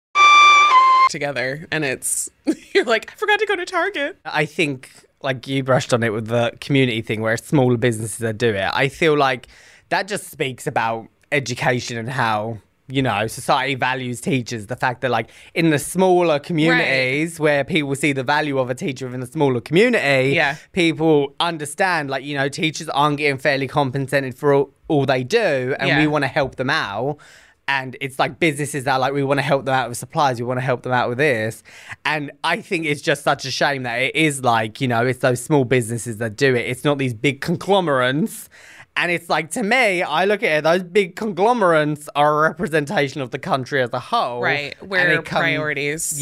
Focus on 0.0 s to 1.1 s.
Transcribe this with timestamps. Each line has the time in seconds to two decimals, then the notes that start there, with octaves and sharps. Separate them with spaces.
0.17 D6
0.74 C6